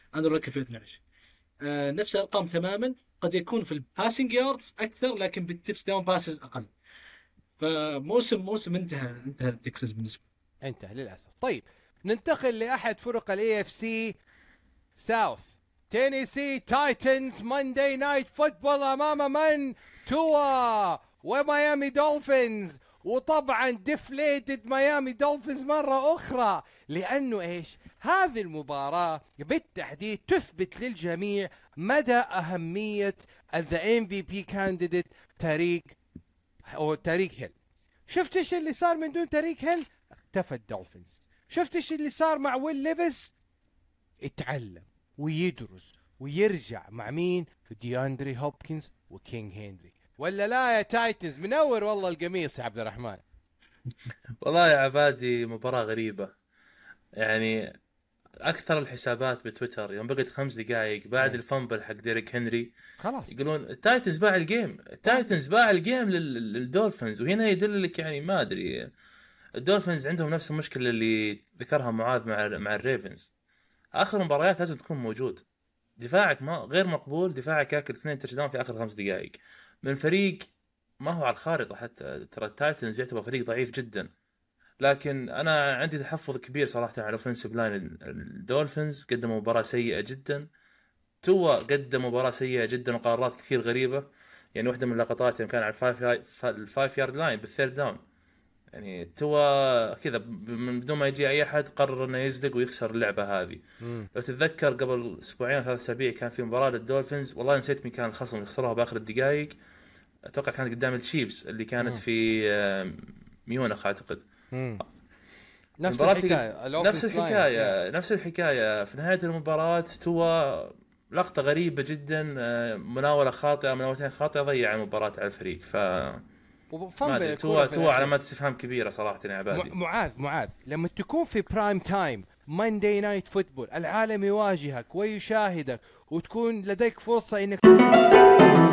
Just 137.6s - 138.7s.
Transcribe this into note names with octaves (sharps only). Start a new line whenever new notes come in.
A3 F#4
B3
E5 F5
G4 A4 B4 F#5
D2 F#3 C4 F4 A4 D#5
E3